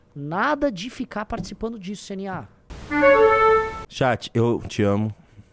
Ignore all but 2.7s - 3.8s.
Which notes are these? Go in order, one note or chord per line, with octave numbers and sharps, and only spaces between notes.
D4
C#5
A4
A4